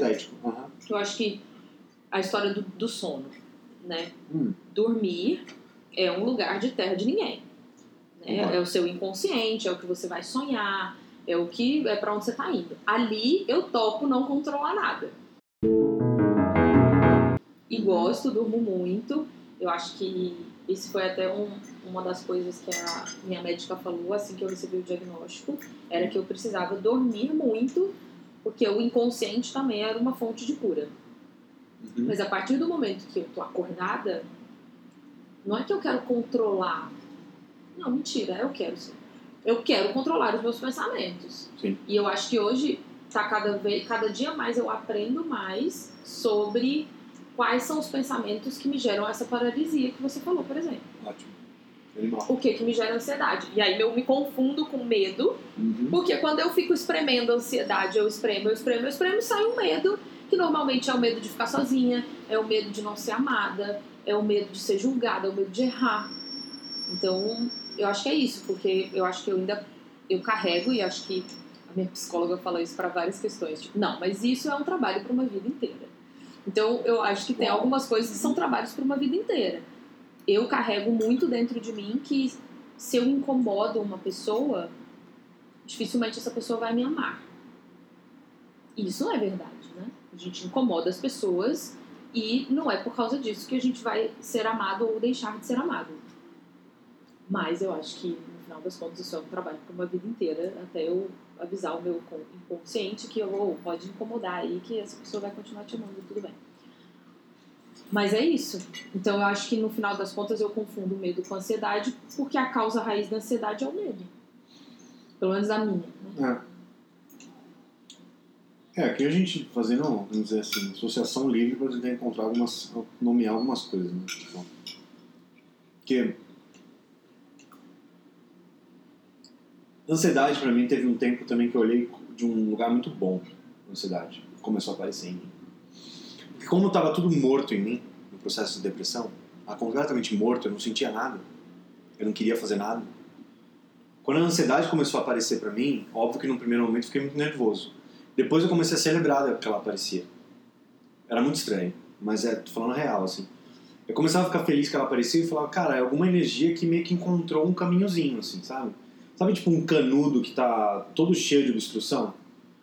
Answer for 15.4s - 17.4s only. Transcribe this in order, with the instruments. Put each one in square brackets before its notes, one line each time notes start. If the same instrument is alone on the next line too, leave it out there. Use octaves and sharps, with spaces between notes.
[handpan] A3 E4 A4
[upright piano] C#3
B2
G#2
F#2
E2
[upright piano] F#2 [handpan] B2 A3 C#4 F#4
[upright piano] F#2
E2
F#2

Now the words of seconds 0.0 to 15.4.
Aham. Eu acho que a história do, do sono, né? Hum. Dormir é um lugar de terra de ninguém. Né? Concordo. É o seu inconsciente, é o que você vai sonhar, é o que é para onde você tá indo. Ali eu topo não controlar nada.